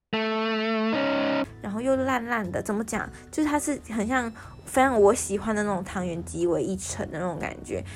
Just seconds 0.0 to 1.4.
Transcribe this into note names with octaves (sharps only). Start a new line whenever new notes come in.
A3
C#4 D#4